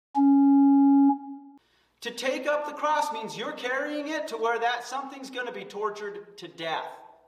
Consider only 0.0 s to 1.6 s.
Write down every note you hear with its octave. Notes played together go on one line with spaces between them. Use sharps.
C#4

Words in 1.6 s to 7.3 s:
To take up the cross means you're carrying it to where that something's going to be tortured to death.